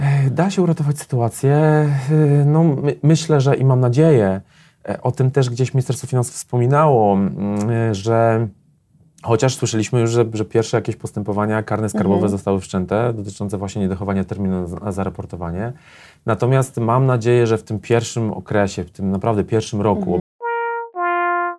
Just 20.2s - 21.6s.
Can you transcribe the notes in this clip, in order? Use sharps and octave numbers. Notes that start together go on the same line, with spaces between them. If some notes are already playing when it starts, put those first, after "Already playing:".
A#4
F4